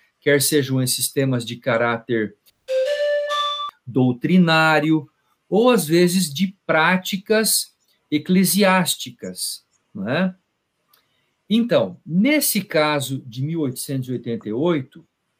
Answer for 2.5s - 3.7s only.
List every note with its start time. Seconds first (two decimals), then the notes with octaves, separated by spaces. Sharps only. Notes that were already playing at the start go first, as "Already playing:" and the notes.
2.69 C5
2.85 D5
3.29 D6